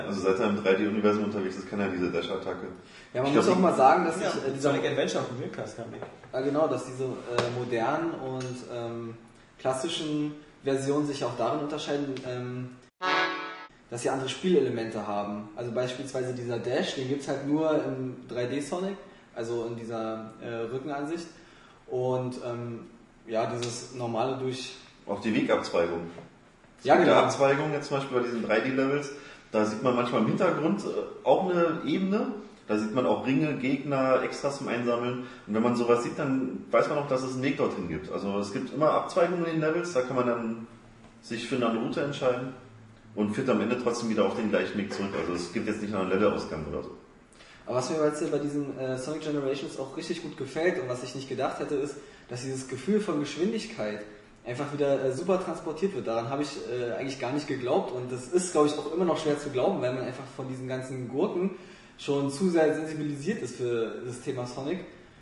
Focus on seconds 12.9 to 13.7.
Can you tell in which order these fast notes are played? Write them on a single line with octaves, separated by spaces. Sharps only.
F#3 D3 E3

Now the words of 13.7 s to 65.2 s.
dass sie andere Spielelemente haben. Also beispielsweise dieser Dash, den gibt's halt nur im 3D-Sonic, also in dieser äh, Rückenansicht. Und ähm, ja, dieses normale durch... Auch die Wegabzweigung. Ja, Die genau. Abzweigung jetzt zum Beispiel bei diesen 3D-Levels, da sieht man manchmal im Hintergrund äh, auch eine Ebene. Da sieht man auch Ringe, Gegner, Extras zum Einsammeln. Und wenn man sowas sieht, dann weiß man auch, dass es einen Weg dorthin gibt. Also es gibt immer Abzweigungen in den Levels, da kann man dann sich für eine Route entscheiden und führt am Ende trotzdem wieder auf den gleichen Weg zurück. Also es gibt jetzt nicht noch einen Levelausgang oder so. Aber was mir jetzt hier bei diesen äh, Sonic Generations auch richtig gut gefällt und was ich nicht gedacht hätte, ist, dass dieses Gefühl von Geschwindigkeit einfach wieder äh, super transportiert wird. Daran habe ich äh, eigentlich gar nicht geglaubt und das ist, glaube ich, auch immer noch schwer zu glauben, weil man einfach von diesen ganzen Gurken schon zu sehr sensibilisiert ist für das Thema Sonic.